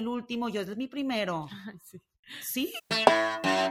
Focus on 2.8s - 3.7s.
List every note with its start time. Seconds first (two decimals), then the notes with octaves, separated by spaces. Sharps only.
2.91 A3
3.07 A2 E4
3.44 F#2